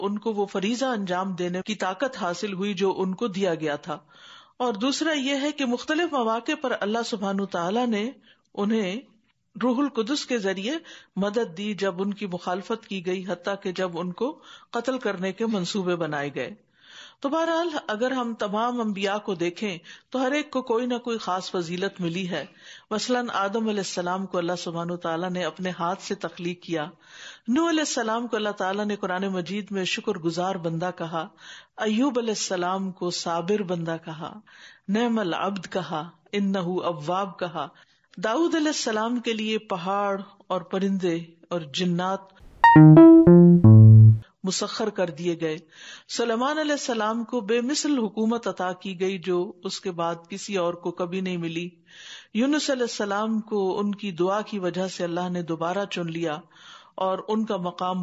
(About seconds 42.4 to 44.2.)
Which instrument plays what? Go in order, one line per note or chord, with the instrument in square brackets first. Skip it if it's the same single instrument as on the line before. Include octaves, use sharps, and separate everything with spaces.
[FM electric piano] A#5
D#3
E4
F3
A2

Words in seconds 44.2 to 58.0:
مسخر کر دیے گئے۔ سلمان علیہ السلام کو بے مثل حکومت عطا کی گئی جو اس کے بعد کسی اور کو کبھی نہیں ملی۔ یونس علیہ السلام کو ان کی دعا کی وجہ سے اللہ نے دوبارہ چن لیا اور ان کا مقام